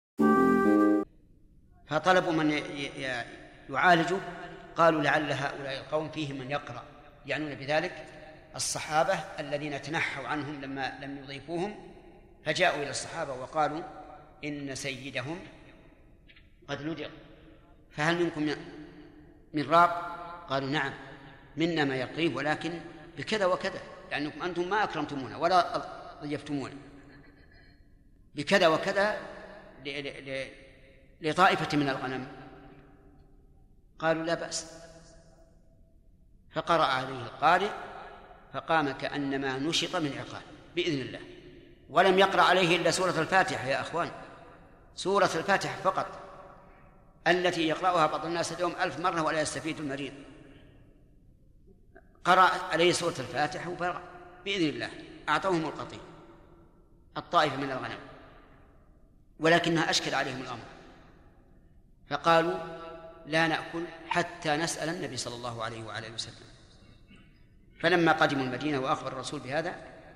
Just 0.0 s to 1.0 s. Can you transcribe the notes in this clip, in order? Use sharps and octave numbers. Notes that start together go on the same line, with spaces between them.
D2 G4
F1
G#2
G4